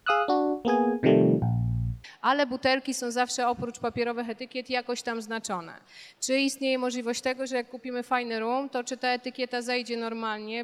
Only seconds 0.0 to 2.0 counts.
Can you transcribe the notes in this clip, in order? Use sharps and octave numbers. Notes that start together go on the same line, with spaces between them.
G#4 F5 D#6 E6 F#6
D4 F#4
A#3 B3 G#4 G#5
C3 D#3 F3 G3 A3
A#1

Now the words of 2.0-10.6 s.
ale butelki są zawsze oprócz papierowych etykiet jakoś tam znaczone. Czy istnieje możliwość tego, że jak kupimy fajny rum, to czy ta etykieta zejdzie normalnie,